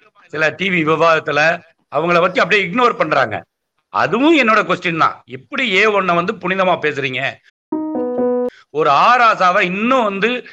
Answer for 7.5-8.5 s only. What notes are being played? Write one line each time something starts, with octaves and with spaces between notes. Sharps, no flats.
D#4
B3
B3